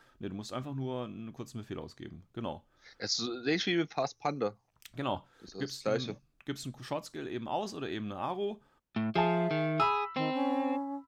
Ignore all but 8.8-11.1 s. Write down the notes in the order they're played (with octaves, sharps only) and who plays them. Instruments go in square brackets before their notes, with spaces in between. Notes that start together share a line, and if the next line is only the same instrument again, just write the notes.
[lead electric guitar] A2
[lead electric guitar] F3 [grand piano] G#4 A5 [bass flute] E5
[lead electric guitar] D#3
[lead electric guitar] G#4 [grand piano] B5 E6
[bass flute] D#3 [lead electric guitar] C4
[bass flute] C#4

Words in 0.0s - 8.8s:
Nee, du musst einfach nur einen kurzen Befehl ausgeben. Genau. Es ist ähnlich wie mit Fast Panda. Genau. Das ist gibst das Gleiche. Ein, gibst einen Short Skill eben aus oder eben eine Aro